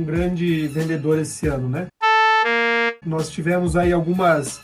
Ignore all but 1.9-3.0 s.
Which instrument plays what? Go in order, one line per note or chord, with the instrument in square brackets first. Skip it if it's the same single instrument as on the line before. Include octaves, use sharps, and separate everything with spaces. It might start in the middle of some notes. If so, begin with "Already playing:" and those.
[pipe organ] A4
A#3